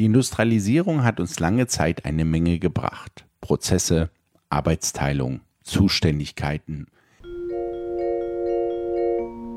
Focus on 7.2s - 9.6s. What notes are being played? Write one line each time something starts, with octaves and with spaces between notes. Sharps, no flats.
F4
A#4 C#5 F5
F4
A#4 C#5 F5
F4
A#4 C#5 F5
F4
A#4 C#5 F5
A#3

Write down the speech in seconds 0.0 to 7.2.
Die Industrialisierung hat uns lange Zeit eine Menge gebracht. Prozesse, Arbeitsteilung, Zuständigkeiten.